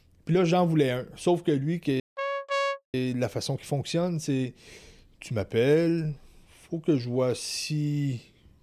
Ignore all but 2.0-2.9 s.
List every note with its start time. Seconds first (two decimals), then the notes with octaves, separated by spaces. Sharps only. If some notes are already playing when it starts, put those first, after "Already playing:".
2.18 C#5
2.50 C#5